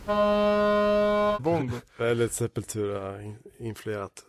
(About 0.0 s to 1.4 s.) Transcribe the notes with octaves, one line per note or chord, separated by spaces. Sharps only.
G#3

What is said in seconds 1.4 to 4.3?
bongo. Väldigt Sepultura-influerat.